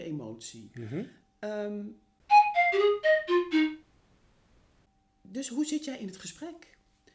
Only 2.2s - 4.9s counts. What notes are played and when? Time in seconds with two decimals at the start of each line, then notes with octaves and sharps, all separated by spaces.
2.30 G#5
2.54 F5
2.72 G4
2.78 G#4
3.03 D#5
3.28 F4
3.51 D#4